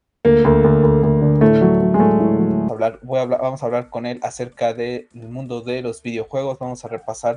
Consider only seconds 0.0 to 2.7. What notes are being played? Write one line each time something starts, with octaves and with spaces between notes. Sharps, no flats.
D2 A#3
D2
D2
D2
D2
D3
A2 A3
F#3
F#3
G#3
A2 A3
A2
F#3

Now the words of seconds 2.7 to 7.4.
a hablar, vamos a hablar con él acerca del mundo de los videojuegos. Vamos a repasar